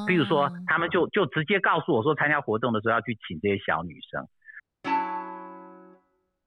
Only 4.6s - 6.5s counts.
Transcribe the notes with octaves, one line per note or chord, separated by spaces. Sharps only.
F#3 C#4 E4 A5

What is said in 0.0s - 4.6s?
比如说，他们就就直接告诉我说，参加活动的时候要去请这些小女生。